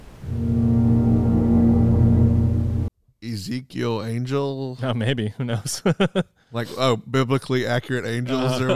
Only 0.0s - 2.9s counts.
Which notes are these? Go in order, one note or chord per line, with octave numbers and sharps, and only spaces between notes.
F1 A#2